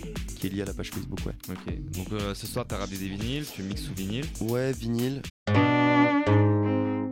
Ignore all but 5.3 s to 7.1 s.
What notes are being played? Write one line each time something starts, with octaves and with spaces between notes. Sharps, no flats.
G#2
B2 D4
G#2
C4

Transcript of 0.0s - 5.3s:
qui est lié à la page Facebook. Ouais. ok donc euh, ce soir t'as ramené des vinyles tu mixes sous vinyle Ouais, vinyle.